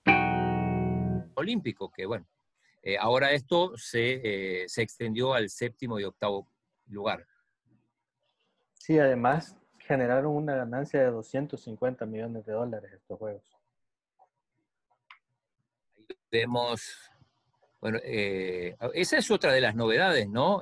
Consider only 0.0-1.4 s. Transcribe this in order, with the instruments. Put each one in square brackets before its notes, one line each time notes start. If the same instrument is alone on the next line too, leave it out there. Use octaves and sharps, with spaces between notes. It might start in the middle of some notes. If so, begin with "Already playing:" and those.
[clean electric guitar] B1 E2 D#4 F#4 G5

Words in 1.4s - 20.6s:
olímpico, que bueno, eh, ahora esto se, se extendió al séptimo y octavo lugar. Sí, además generaron una ganancia de 250 millones de dólares estos juegos. Ahí vemos, bueno, eh, esa es otra de las novedades, ¿no?